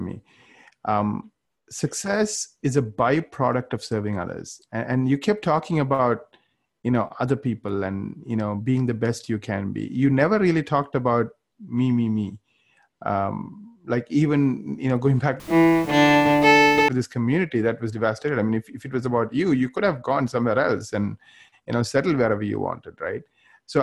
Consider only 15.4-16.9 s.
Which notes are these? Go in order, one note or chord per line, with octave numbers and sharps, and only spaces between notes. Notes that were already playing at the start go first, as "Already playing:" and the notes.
E3
D3 D4
A4